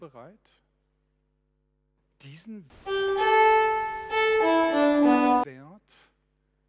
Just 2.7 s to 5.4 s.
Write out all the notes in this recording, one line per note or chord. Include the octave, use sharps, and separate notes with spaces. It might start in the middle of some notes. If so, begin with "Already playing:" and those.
G4
A4
A4
E4
D4
B3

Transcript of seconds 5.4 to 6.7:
Wert